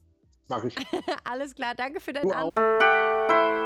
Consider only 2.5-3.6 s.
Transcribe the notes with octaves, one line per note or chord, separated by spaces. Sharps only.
A3
G4 F#5
E4 C5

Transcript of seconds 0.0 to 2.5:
Mach ich. Alles klar, danke für deinen Du auch.